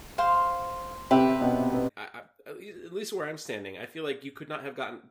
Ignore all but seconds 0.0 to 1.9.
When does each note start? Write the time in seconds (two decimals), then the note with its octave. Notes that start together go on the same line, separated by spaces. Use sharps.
0.18 C5 F5 C6
1.11 C3 C4 G4 B4 E5 B5
1.41 B2 B3
1.72 B2 B3